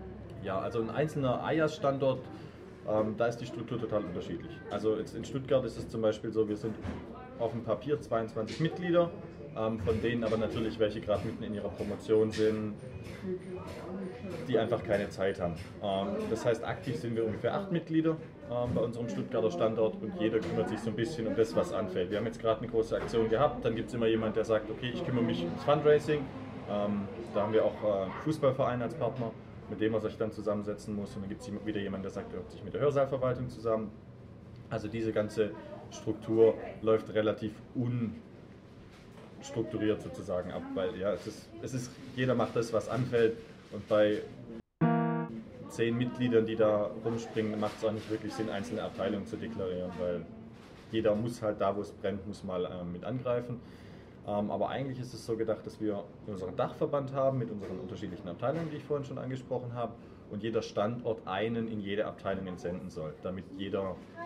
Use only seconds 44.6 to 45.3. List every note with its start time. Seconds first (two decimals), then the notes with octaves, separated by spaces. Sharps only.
44.81 E3 A#3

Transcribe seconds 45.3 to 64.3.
zehn Mitgliedern, die da rumspringen, macht es auch nicht wirklich Sinn, einzelne Abteilungen zu deklarieren, weil jeder muss halt da, wo es brennt, muss mal äh, mit angreifen. Ähm, aber eigentlich ist es so gedacht, dass wir unseren Dachverband haben mit unseren unterschiedlichen Abteilungen, die ich vorhin schon angesprochen habe, und jeder Standort einen in jede Abteilung entsenden soll, damit jeder,